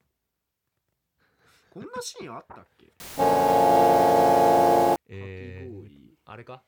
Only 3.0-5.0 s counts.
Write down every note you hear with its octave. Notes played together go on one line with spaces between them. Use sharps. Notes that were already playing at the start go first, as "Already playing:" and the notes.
F#2 A#2 D3 F3 C#4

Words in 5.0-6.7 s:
えーあれか？